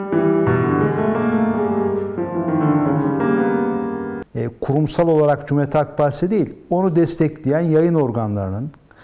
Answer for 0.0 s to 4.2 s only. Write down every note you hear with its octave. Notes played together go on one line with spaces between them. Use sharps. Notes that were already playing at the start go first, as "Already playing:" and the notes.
Already playing: G3
E3
B2
D3
G#3
A3
A#3
A3
G3
G#3
F3
E3
D#3
D3
D3
C#3
G3
A#3
B3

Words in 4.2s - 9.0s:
kurumsal olarak Cumhuriyet Halk Partisi değil, onu destekleyen yayın organlarının,